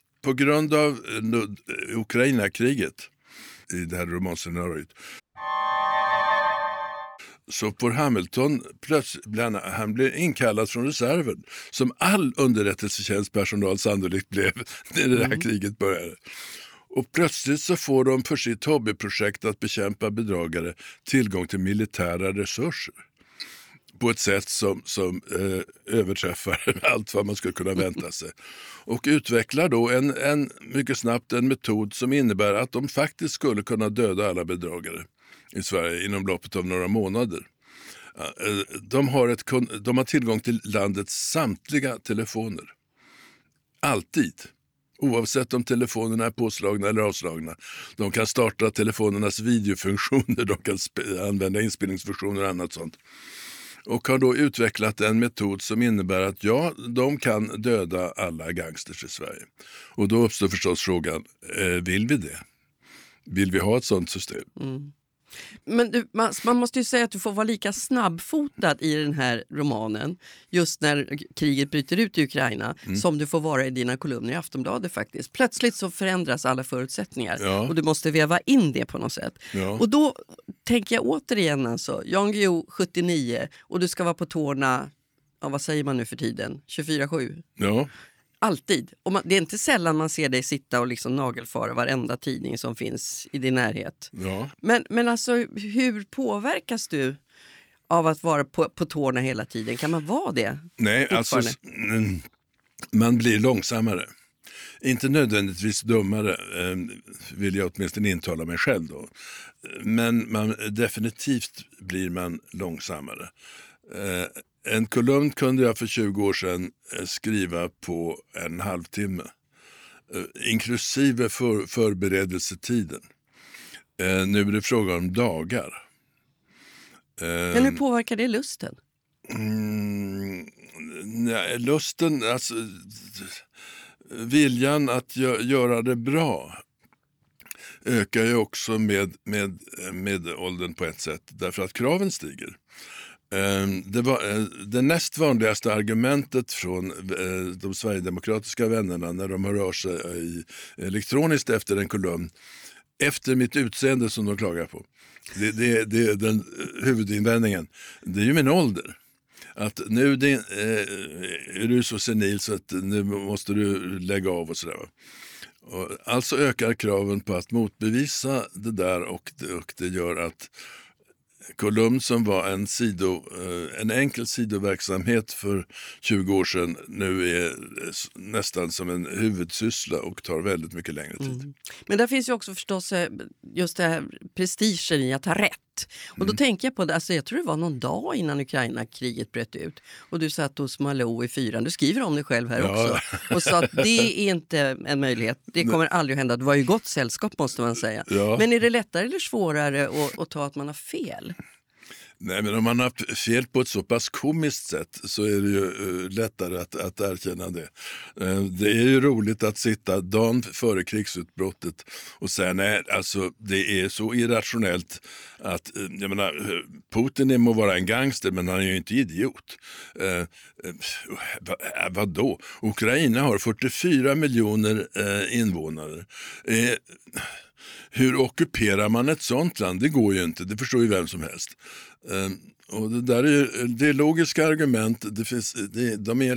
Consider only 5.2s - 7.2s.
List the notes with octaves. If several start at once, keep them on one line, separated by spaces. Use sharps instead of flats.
D5 D#5 G5 A5 C6 C#6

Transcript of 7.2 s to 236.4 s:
så får Hamilton plötsligt, han, blir inkallad från reserven som all underrättelsetjänstpersonal sannolikt blev när det här kriget började. Och plötsligt så får de för sitt hobbyprojekt att bekämpa bedragare tillgång till militära resurser på ett sätt som, som eh, överträffar allt vad man skulle kunna vänta sig. Och utvecklar då en, en, mycket snabbt en metod som innebär att de faktiskt skulle kunna döda alla bedragare i Sverige inom loppet av några månader. Eh, eh, de har, ett, de har tillgång till landets samtliga telefoner. Alltid. Oavsett om telefonerna är påslagna eller avslagna. De kan starta telefonernas videofunktioner, de kan använda inspelningsfunktioner och annat sånt och har då utvecklat en metod som innebär att ja, de kan döda alla gangsters i Sverige. Och då uppstår förstås frågan, eh, vill vi det? Vill vi ha ett sånt system? Mm. Men du, man, man måste ju säga att du får vara lika snabbfotad i den här romanen, just när kriget bryter ut i Ukraina, Mm. som du får vara i dina kolumner i Aftonbladet faktiskt. Plötsligt så förändras alla förutsättningar Ja. och du måste väva in det på något sätt. Ja. Och då tänker jag återigen alltså, Jan Guillou 79 och du ska vara på tårna ja, vad säger man nu för tiden, 24-7. Ja, Alltid. Och man, det är inte sällan man ser dig sitta och liksom nagelfara varenda tidning som finns i din närhet. ja. Men, men alltså hur påverkas du av att vara på, på tårna hela tiden? Kan man vara det? Nej, alltså mm, man blir långsammare. Inte nödvändigtvis dummare, eh, vill jag åtminstone intala mig själv då. Men man, definitivt blir man långsammare. Eh, en kolumn kunde jag för 20 år sedan eh, skriva på en halvtimme. Eh, inklusive för, förberedelsetiden. Nu är det fråga om dagar. Men hur påverkar det lusten? Mm, nej, lusten, alltså viljan att gö göra det bra ökar ju också med, med, med åldern på ett sätt därför att kraven stiger. Ehm, det, var, eh, det näst vanligaste argumentet från eh, de sverigedemokratiska vännerna när de hör av sig eh, elektroniskt efter en kolumn efter mitt utseende som de klagar på. Det, det, det är den huvudinvändningen. Det är ju min ålder. Att nu det, är du så senil så att nu måste du lägga av och sådär. alltså ökar kraven på att motbevisa det där och det, och det gör att kolumn som var en, sido, eh, en enkel sidoverksamhet för 20 år sedan nu är eh, nästan som en huvudsyssla och tar väldigt mycket längre tid. Mm. Men där finns ju också förstås eh, just det här prestigen i att ha rätt. Och då tänker jag på det, alltså jag tror det var någon dag innan Ukraina-kriget bröt ut och du satt hos Malou i fyran, du skriver om dig själv här Ja. också, och sa att det är inte en möjlighet, det kommer aldrig att hända. Det var ju gott sällskap måste man säga. Ja. Men är det lättare eller svårare att, att ta att man har fel? Nej, men om man har fel på ett så pass komiskt sätt så är det ju eh, lättare att, att erkänna det. Eh, det är ju roligt att sitta dagen före krigsutbrottet och säga nej, alltså det är så irrationellt att, eh, jag menar, Putin må vara en gangster men han är ju inte idiot. Eh, eh, va, vadå? Ukraina har 44 miljoner eh, invånare. Eh, hur ockuperar man ett sånt land? Det går ju inte, det förstår ju vem som helst. Ehm, och det där är, ju- det är logiska argument, det finns, det, de är